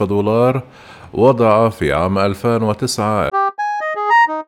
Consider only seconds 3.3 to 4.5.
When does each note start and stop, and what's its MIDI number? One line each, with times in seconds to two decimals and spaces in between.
3.33 3.48 67
3.59 3.80 80
3.81 3.94 75
3.96 4.10 68
4.10 4.25 82
4.28 4.40 63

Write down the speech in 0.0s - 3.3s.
دولار وضع في عام 2009